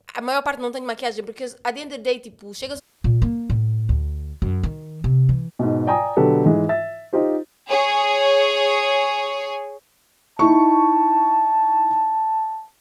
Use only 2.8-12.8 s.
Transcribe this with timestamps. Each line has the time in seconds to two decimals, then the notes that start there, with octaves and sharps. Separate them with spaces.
3.04 A#2
3.22 A#3
3.50 A2
3.89 D2
4.42 F#2
4.63 D#3
5.04 C3
5.29 E3
5.59 G#2 B2
5.87 D5 G5 G#5 A#5 D#6
6.16 B2 D3 F#3 G4 A4 B4
6.45 G#2 E3 G#3
6.69 E5 A6
7.13 D#4 F4 G4 C5
7.69 G#4 C#5
10.39 D#4 E4 A5 C#6